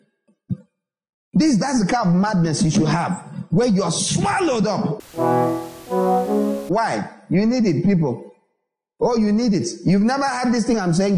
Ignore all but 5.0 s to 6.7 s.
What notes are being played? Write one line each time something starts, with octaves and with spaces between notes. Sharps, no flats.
B2 E3
F#3 B3
G#3 C#4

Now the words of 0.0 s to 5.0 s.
This that's the kind of madness you should have. Where you're swallowed up.